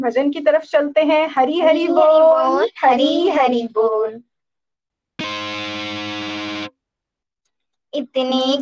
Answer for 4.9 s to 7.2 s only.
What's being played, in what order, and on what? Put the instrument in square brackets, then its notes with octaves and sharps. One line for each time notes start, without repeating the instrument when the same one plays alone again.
[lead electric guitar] D#4 C5